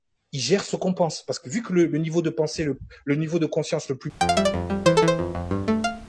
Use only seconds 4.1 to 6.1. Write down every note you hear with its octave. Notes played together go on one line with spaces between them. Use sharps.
F2 G5
F5
G3 E5
D5
F2
G3
E3 C5
A4
E3
C5
F2
F2
G2
A3
F5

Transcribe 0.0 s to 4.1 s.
ils gèrent ce qu'on pense. Parce que vu que le, niveau de pensée, le, le, niveau de conscience le plus